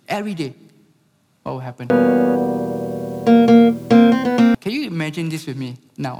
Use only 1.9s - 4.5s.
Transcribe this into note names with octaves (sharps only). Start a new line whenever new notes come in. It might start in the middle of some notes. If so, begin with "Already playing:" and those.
Already playing: E2 B2 G3 A#3 B3 C#4
A#3
A#3
A#3 C4
C4
B3
A#3 C4